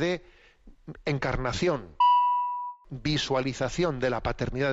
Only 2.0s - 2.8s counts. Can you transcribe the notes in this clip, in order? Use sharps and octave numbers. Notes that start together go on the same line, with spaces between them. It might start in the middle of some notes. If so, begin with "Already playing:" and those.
Already playing: B5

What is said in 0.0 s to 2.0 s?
de encarnación,